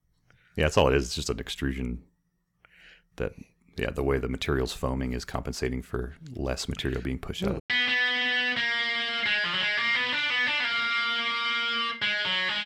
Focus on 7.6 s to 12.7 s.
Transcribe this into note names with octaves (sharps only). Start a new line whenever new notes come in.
B3
B3
A#3
G#3
F3
F#3
G#3
A#3
B3
D4
B3
D4
B3
A#3
G#3
F#3
G#3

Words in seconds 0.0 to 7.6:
Yeah, that's all it is. It's just an extrusion that yeah, the way the material's foaming is compensating for less material being pushed out of